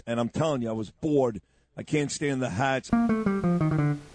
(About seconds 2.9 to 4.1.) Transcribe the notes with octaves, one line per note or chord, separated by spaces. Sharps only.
A#3
A3
G3
F3
D#3
D#3
D3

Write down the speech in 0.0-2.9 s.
And I'm telling you, I was bored. I can't stand the hats.